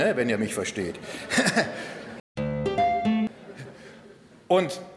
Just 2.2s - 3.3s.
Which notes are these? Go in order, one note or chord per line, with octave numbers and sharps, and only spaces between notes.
D2
G4
F5
A3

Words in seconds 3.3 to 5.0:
und